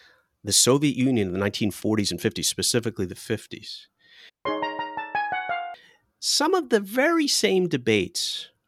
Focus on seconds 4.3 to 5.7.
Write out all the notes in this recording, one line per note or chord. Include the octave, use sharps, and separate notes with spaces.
D#4 G#4 C#5 C6
A#5
A#5
A5
G#5
F#5
F5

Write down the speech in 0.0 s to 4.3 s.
the Soviet Union in the 1940s and 50s, specifically the 50s,